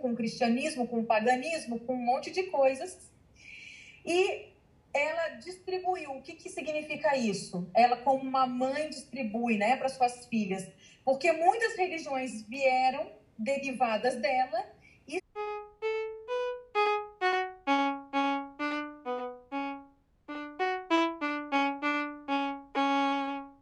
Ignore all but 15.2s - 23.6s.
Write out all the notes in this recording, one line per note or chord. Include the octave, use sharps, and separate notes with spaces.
G#4
A4
B4
G#4
F#4
C#4
C#4
D4
B3
C#4
D4
F#4
E4
D4
C#4
D4
C#4
C#4